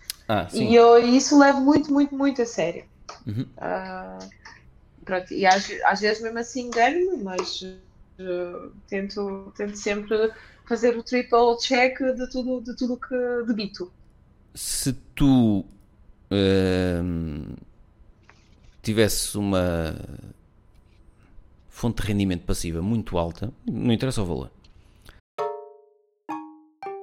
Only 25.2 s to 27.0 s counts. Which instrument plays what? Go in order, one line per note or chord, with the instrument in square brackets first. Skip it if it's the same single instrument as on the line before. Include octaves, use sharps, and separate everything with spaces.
[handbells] G#4 A4 D5 F5 A#5 C#6
D#4 G#5 C#6
G4 G5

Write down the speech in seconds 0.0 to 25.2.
Ah. E eu isso levo muito, muito, muito a sério. Uhum. Ah, pronto, e às, às vezes mesmo assim engano-me, mas ah, tento, tento sempre fazer o triple check de tudo, de tudo que debito. Se tu hum, tivesses uma fonte de rendimento passiva muito alta, não interessa o valor,